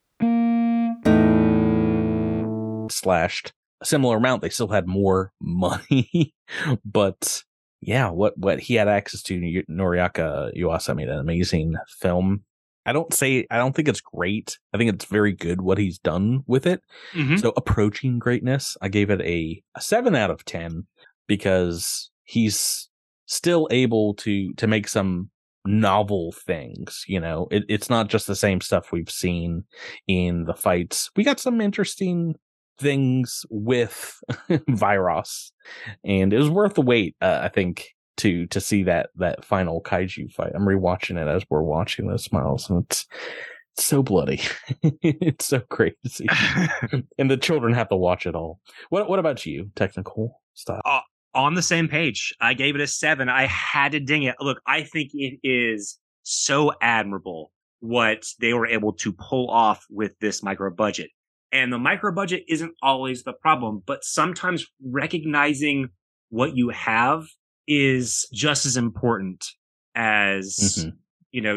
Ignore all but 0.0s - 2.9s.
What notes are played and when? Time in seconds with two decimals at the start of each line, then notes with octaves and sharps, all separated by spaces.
0.22 A#3
1.05 E2 A2 D#4